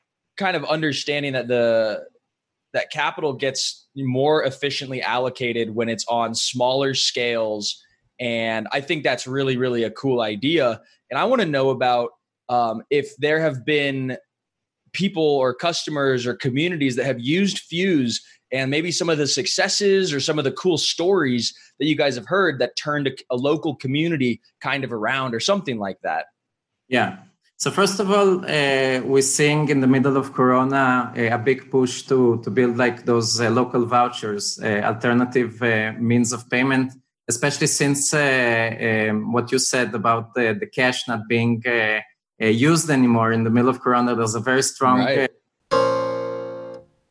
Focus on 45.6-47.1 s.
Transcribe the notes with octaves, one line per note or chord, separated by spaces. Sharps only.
A#2 F3 C#4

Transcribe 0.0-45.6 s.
kind of understanding that the that capital gets more efficiently allocated when it's on smaller scales and i think that's really really a cool idea and i want to know about um, if there have been people or customers or communities that have used Fuse and maybe some of the successes or some of the cool stories that you guys have heard that turned a, a local community kind of around or something like that? Yeah. So first of all, uh, we're seeing in the middle of Corona uh, a big push to to build like those uh, local vouchers, uh, alternative uh, means of payment, especially since uh, um, what you said about the, the cash not being Uh, used anymore in the middle of Corona. There's a very strong right.